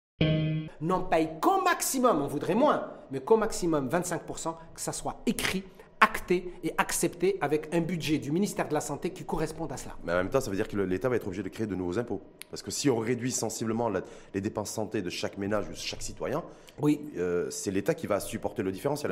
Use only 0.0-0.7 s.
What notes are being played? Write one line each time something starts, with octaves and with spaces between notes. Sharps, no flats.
D#3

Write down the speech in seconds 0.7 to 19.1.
n'en paye qu'au maximum, on voudrait moins, mais qu'au maximum 25%, que ça soit écrit acté et accepté avec un budget du ministère de la Santé qui corresponde à cela. Mais en même temps, ça veut dire que l'État va être obligé de créer de nouveaux impôts. Parce que si on réduit sensiblement les dépenses santé de chaque ménage ou de chaque citoyen, oui. Euh, c'est l'État qui va supporter le différentiel.